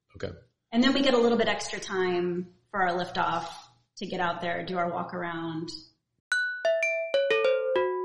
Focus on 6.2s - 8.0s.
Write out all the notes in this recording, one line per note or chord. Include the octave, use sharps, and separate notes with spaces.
F#6
E5
D7
C#5
A4
C5
F#4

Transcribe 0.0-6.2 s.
Okay. And then we get a little bit extra time for our liftoff to get out there, do our walk around.